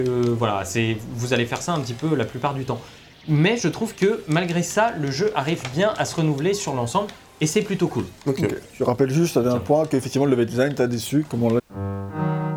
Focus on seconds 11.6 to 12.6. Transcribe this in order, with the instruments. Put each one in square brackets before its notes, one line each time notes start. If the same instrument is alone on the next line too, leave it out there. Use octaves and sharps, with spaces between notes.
[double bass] G2
D#3 F#3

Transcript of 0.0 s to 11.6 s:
voilà, c'est vous allez faire ça un petit peu la plupart du temps. Mais je trouve que malgré ça, le jeu arrive bien à se renouveler sur l'ensemble et c'est plutôt cool. Ok. Ok. Je rappelle juste à un point qu'effectivement le level design t'a déçu, comme on l'a